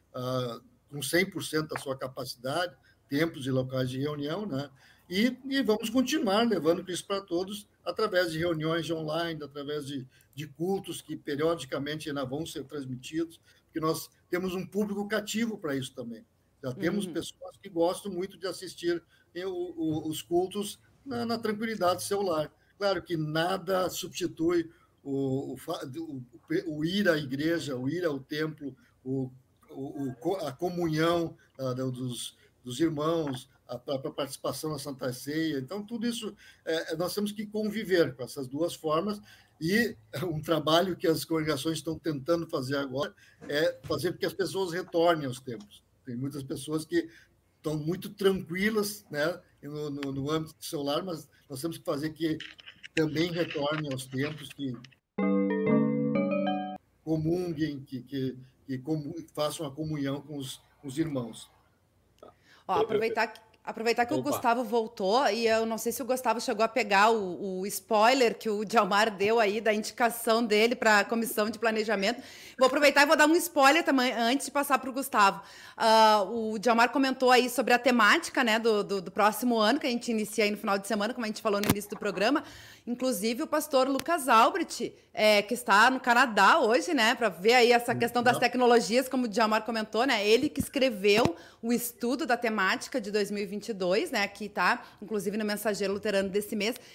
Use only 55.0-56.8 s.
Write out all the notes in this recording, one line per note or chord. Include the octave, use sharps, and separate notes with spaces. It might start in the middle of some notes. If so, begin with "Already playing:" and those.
G3 D4 B4
A4
D3 A3 C#4 B4
G3 D4 C#5
D5
F#5